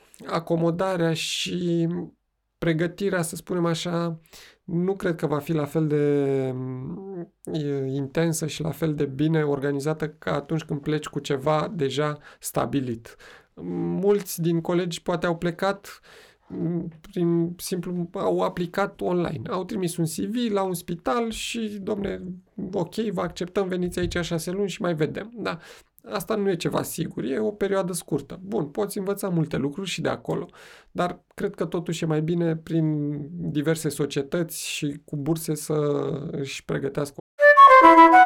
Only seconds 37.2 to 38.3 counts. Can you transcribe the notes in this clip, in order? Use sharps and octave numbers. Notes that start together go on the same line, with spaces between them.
D5
C#6
C5
E4
E4
F#5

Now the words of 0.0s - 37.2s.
acomodarea și pregătirea, să spunem așa, nu cred că va fi la fel de intensă și la fel de bine organizată ca atunci când pleci cu ceva deja stabilit. Mulți din colegi poate au plecat prin simplu au aplicat online. Au trimis un CV la un spital și, domne, ok, vă acceptăm, veniți aici șase luni și mai vedem. Da, asta nu e ceva sigur, e o perioadă scurtă. Bun, poți învăța multe lucruri și de acolo, dar cred că totuși e mai bine prin diverse societăți și cu burse să își pregătească